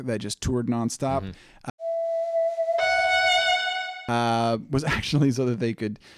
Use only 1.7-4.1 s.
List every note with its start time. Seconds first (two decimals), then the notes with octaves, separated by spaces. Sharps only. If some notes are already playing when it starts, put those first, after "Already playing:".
1.80 E5
2.79 F#5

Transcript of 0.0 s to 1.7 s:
that just toured nonstop Mm-hmm.